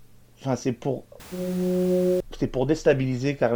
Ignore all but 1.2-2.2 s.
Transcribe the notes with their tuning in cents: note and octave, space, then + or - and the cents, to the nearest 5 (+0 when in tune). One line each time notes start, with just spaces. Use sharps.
F#3 -30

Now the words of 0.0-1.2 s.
enfin, c'est pour